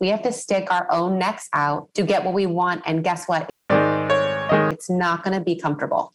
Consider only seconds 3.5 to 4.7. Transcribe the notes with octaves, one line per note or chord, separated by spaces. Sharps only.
G#2 D#3 G#3 D5
C#5
D#3 G#3 D#5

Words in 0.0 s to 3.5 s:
We have to stick our own necks out to get what we want. And guess what?